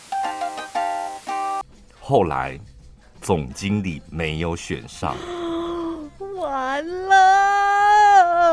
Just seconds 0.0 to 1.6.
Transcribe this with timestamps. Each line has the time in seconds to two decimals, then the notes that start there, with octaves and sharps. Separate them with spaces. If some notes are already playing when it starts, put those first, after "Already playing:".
0.12 G5
0.23 D#4 G4 C5 F5 A5
0.41 F5
0.57 D#5 G5
0.75 D#4 G4 C5 F5 A5
1.27 D#4 G4 C5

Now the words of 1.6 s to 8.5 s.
后来，总经理没有选上，完了。